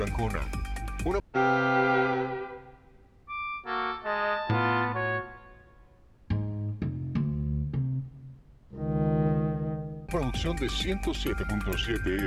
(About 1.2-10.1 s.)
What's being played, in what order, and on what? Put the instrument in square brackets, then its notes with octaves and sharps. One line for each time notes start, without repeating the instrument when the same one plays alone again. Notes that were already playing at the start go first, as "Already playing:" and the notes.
[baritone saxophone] C3 [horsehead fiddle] G4 B4 [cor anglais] F5
[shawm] D6
[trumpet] A#3 [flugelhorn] F#4 [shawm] A4
[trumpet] G#3 [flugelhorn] D#5 [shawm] A5
[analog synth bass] A2 [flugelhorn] B3 [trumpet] F4
[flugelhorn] F#4 [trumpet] C#5
[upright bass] G#2
F1
D2
C3
[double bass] C#2 D#3